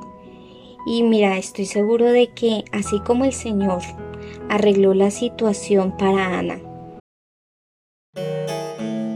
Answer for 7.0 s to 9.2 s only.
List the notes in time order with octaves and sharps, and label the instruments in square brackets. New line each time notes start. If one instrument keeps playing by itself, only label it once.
[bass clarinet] D#3 [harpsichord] F#3
[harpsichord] E4 G#4 A4
A2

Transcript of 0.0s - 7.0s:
Y mira, estoy seguro de que así como el Señor arregló la situación para Ana,